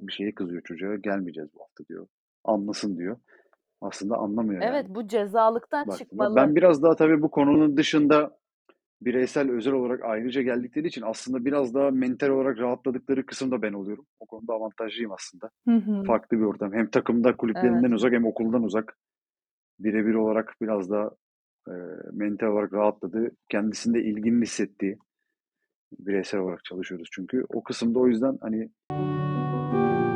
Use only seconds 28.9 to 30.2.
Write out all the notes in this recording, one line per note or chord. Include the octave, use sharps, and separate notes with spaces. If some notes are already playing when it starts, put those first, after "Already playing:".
Already playing: D3 D4 F#4
F#3
D3
B3
B3
A#2 G4
F3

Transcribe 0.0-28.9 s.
Bir şeye kızıyor çocuğa gelmeyeceğiz bu hafta diyor. Anlasın diyor. Aslında anlamıyor Evet, yani. bu cezalıktan Baktığında. çıkmalı. Ben biraz daha tabii bu konunun dışında bireysel özel olarak ayrıca geldikleri için aslında biraz daha mental olarak rahatladıkları kısımda ben oluyorum. O konuda avantajlıyım aslında. Hı hı. Farklı bir ortam. Hem takımda kulüplerinden Evet. uzak hem okuldan uzak. Birebir olarak biraz daha e, mental olarak rahatladığı, kendisinde ilginin hissettiği bireysel olarak çalışıyoruz çünkü. O kısımda o yüzden hani